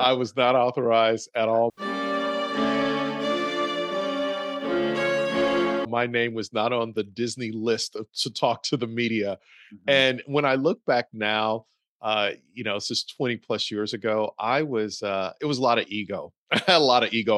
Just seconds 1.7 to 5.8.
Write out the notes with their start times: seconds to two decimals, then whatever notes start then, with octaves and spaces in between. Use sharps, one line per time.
1.81 G3 A#3 C#4 D5
2.51 D3 A3 C#4
3.20 F3 A3 D4 D5
3.90 G3 C#4 D5
4.60 D3 F3 A3 C#4
4.94 C#5
5.30 F3 A3 C#4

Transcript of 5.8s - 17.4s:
My name was not on the disney list of, to talk to the media. Mm-hmm. and when i look back now uh, you know, this is 20 plus years ago. I was, uh, it was a lot of ego. I had a lot of ego.